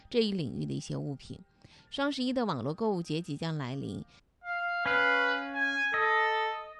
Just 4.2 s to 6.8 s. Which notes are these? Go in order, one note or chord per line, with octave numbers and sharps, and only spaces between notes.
F5
C#4 B4 F5
G#5
A4 D#5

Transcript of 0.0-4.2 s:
这一领域的一些物品。双十一的网络购物节即将来临，